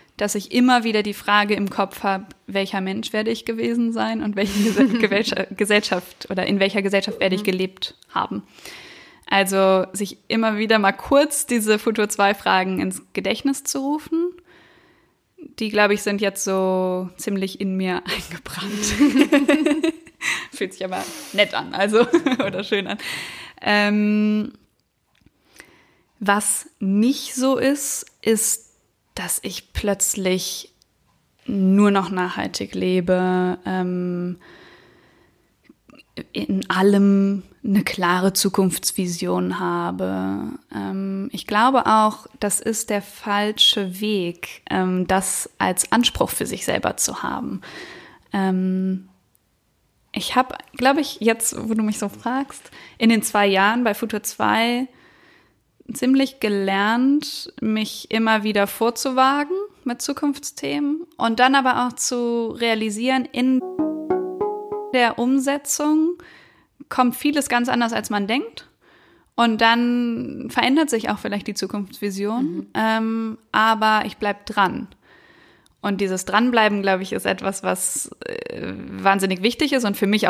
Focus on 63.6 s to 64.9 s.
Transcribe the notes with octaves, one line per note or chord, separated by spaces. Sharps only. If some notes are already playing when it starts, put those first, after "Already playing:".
Already playing: F#4
D#4
F#4
G#4
G#4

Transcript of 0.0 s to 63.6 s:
dass ich immer wieder die Frage im Kopf habe, welcher Mensch werde ich gewesen sein und welche Gesellschaft oder in welcher Gesellschaft werde ich mhm. gelebt haben. Also sich immer wieder mal kurz diese Futur 2 Fragen ins Gedächtnis zu rufen. Die, glaube ich, sind jetzt so ziemlich in mir eingebrannt. Fühlt sich aber nett an, also, oder schön an. Ähm, was nicht so ist, ist dass ich plötzlich nur noch nachhaltig lebe, ähm, in allem eine klare Zukunftsvision habe. Ähm, ich glaube auch, das ist der falsche Weg, ähm, das als Anspruch für sich selber zu haben. Ähm, ich habe, glaube ich, jetzt, wo du mich so fragst, in den zwei Jahren bei Futur 2 ziemlich gelernt, mich immer wieder vorzuwagen mit Zukunftsthemen und dann aber auch zu realisieren, in